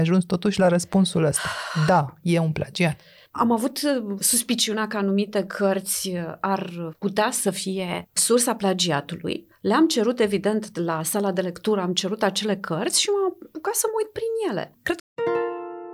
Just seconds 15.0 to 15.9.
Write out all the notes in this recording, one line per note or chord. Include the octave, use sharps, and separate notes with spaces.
A#4
F4
A4